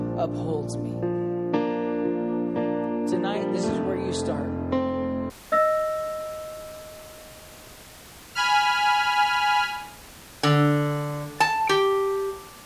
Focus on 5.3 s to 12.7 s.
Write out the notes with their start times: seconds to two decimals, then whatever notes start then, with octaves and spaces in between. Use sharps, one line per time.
5.52 D#5 E6 A#6
8.35 G#5 B5 F6
10.43 D3
11.40 A5
11.69 G4